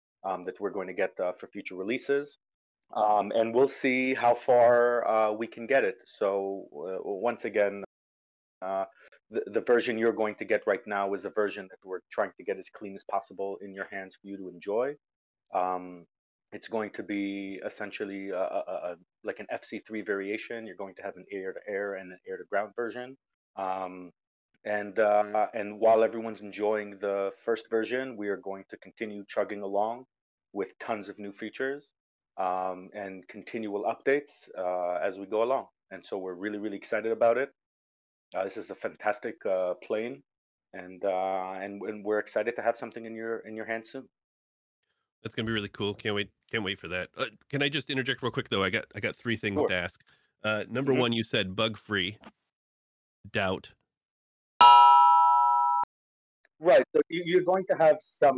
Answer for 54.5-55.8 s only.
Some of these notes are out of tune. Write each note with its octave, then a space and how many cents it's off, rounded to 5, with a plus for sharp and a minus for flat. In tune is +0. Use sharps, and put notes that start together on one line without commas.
G#5 +0 B5 -30 E6 +0